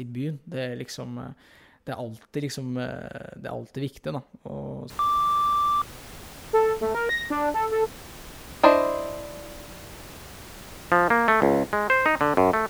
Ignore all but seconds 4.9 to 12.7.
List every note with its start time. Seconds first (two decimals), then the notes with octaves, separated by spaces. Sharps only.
4.99 D6
6.53 A4
6.81 A3
6.95 A#4
7.09 A#6
7.30 D4
7.54 A4
7.71 A4
8.63 D4 E4 C5 D#5
10.92 F3
11.10 A#3
11.28 A3
11.42 C#2
11.73 G#3
11.90 C5
12.06 D#4
12.21 D3
12.37 F#2
12.53 A3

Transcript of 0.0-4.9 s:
i byen, det er liksom det er alltid, liksom, det er alltid viktig. Da. Og,